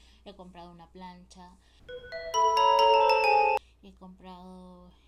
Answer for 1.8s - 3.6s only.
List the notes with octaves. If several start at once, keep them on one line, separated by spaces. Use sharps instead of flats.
B4
E5
A4 B5
C#5 A#5
A4 A#5
A5
C5
A5
G#4 G#5